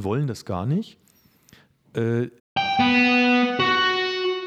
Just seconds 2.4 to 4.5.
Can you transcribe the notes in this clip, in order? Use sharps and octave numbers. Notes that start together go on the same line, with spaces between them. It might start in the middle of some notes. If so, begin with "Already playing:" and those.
G5
B3
F#4